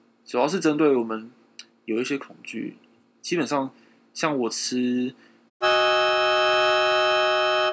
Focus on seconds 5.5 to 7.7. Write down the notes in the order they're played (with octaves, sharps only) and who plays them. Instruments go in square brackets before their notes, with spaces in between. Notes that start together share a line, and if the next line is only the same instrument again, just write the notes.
[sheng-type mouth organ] F#4 D#5 G#5 E6